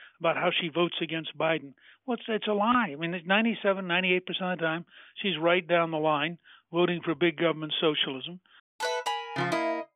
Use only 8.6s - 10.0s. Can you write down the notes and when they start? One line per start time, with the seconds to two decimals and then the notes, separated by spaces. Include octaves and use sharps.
8.80 A4 B4 E5
9.06 A#4 G#5 B5
9.36 C#3 F3 F4
9.52 A#3 E4 D#5